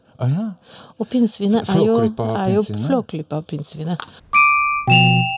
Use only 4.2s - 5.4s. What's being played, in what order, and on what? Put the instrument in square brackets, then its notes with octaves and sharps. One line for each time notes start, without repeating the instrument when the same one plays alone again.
[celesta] D6 D7 D#7
[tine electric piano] B2 F3 [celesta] G5 E7 F7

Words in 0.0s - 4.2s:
Å ja. Og pinnsvinet er jo, er jo flåklypa av pinnsvinet.